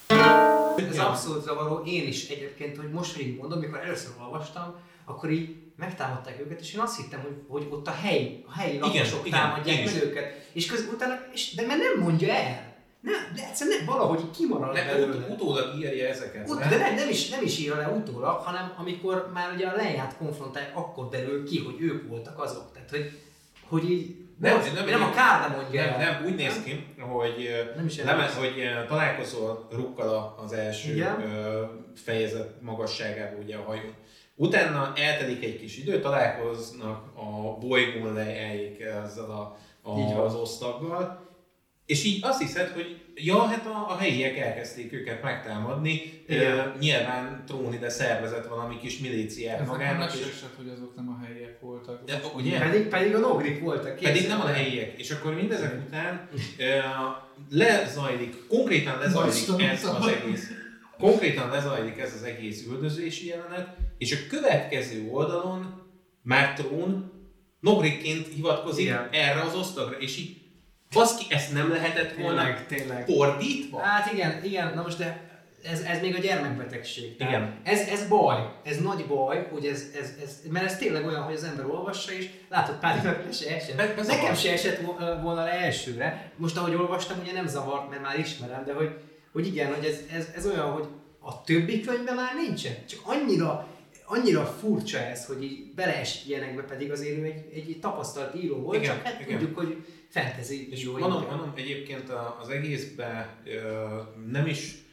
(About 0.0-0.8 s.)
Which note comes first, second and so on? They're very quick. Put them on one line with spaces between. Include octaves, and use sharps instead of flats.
A3 D4 A#4 D#4